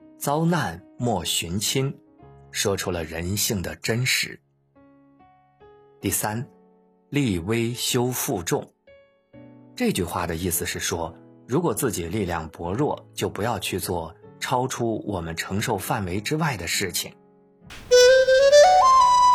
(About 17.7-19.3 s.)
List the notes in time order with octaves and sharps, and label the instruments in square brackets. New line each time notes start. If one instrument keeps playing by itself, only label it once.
[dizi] B4
C5
C5
C#5
D5
F#5
C6
B5